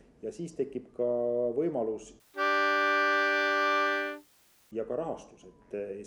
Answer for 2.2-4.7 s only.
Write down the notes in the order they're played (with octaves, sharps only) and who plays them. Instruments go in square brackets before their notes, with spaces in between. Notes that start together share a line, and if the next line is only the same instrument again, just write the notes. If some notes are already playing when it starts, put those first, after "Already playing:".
[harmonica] D4 G4